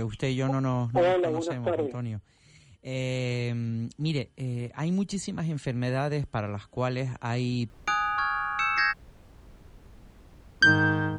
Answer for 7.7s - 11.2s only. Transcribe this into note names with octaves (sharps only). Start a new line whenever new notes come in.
G#5 D#6 F#6 G#6 D7 F7
C#6 F6 G#6
E6 G6 C#7 E7
G6 G#6 A#6 C7 C#7
G#2 D#3 G6